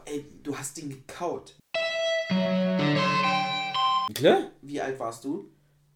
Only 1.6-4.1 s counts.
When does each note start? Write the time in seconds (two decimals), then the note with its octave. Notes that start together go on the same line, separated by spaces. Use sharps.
1.75 E5
2.31 F#3
2.79 D3
2.96 C#5 C6
3.24 G5
3.75 C6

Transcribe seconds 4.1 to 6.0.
Klar? Wie alt warst du?